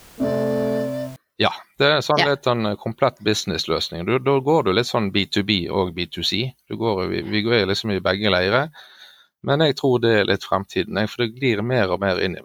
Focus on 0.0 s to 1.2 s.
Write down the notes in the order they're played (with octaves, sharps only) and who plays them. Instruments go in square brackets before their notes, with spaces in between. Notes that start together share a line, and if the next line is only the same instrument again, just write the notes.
[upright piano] C3 C4 [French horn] A3 [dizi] D5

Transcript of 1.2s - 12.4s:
Ja, det er sånn litt en komplett businessløsning. Da går du litt sånn B2B og B2C. Du går, vi, vi går liksom i begge leirer. Men jeg tror det er litt fremtiden, for det glir mer og mer inn i